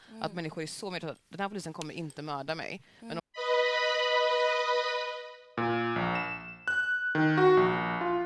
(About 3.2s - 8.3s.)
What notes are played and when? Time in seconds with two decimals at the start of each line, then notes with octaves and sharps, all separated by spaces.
3.33 B4 D#5 B5
5.57 A#2
5.96 A#1
6.15 E7
6.68 F#6
7.15 D#3
7.38 F#4
7.57 A#1
8.01 F4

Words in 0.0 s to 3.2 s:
Mm. Att människor är så medvetna den här polisen kommer inte mörda mig. Men Mm.